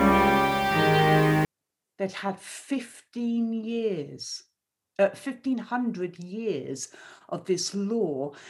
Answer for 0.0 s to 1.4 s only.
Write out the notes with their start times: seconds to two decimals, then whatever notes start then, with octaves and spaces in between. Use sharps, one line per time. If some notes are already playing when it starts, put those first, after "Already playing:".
Already playing: C#2 C#3 G3
0.11 G4
0.70 G#1 G#2 D#3 G#3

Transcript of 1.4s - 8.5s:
They'd had 15 years, uh, 1500 years of this law.